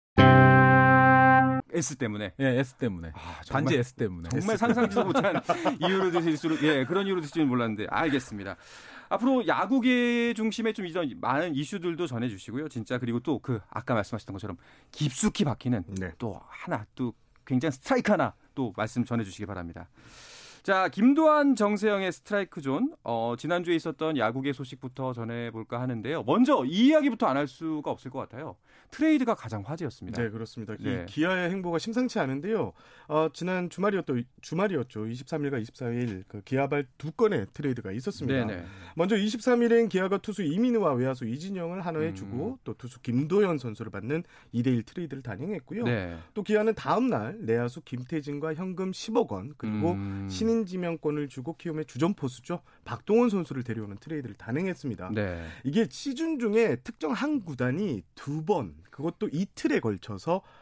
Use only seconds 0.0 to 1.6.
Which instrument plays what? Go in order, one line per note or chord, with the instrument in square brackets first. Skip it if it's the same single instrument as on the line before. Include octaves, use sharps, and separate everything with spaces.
[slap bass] G2 C3 [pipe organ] C4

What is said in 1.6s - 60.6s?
S 때문에. 예, S 때문에. 아, 정말- 단지 S 때문에. 정말 상상치도 못한 이유로 드실 줄, 예, 그런 이유로 드실 줄 몰랐는데, 알겠습니다. 앞으로 야구계 중심에 좀 이런 많은 이슈들도 전해주시고요. 진짜, 그리고 또 그, 아까 말씀하셨던 것처럼 깊숙이 박히는 네. 또 하나, 또 굉장히 스트라이크 하나 또 말씀 전해주시기 바랍니다. 자, 김도한 정세영의 스트라이크 존. 어, 지난주에 있었던 야구계 소식부터 전해볼까 하는데요. 먼저 이 이야기부터 안 할 수가 없을 것 같아요. 트레이드가 가장 화제였습니다. 네, 그렇습니다. 네. 이 기아의 행보가 심상치 않은데요. 어, 지난 주말이었죠. 주말이었죠. 23일과 24일 그 기아발 두 건의 트레이드가 있었습니다. 네네. 먼저 23일엔 기아가 투수 이민우와 외야수 이진영을 한화에 음. 주고 또 투수 김도현 선수를 받는 2대1 트레이드를 단행했고요. 네. 또 기아는 다음 날 내야수 김태진과 현금 10억 원 그리고 음. 신인 지명권을 주고 키움의 주전 포수죠. 박동원 선수를 데려오는 트레이드를 단행했습니다. 네. 이게 시즌 중에 특정 한 구단이 두 번, 그것도 이틀에 걸쳐서